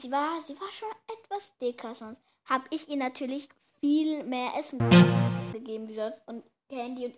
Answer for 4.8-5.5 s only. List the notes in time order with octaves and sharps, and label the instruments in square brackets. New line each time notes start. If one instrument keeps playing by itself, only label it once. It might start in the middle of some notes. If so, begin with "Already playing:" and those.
Already playing: [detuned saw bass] A#2
[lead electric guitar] F3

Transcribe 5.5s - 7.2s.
gegeben wie sonst. Und Candy und